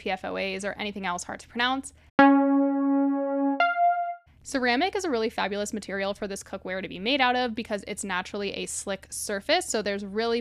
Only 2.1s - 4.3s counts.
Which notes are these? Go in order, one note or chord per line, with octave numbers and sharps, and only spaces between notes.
C#4
F5